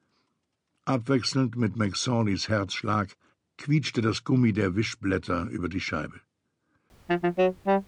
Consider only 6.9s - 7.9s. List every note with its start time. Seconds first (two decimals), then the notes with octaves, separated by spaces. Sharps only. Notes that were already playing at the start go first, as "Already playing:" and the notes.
7.10 F3
7.23 F3
7.38 F#3
7.67 G3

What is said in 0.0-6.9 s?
Abwechselnd mit McSorleys Herzschlag quietschte das Gummi der Wischblätter über die Scheibe.